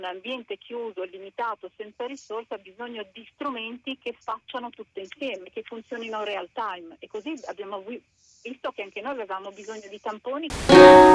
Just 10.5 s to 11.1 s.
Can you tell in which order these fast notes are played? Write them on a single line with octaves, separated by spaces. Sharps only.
C#4 F#3 D#4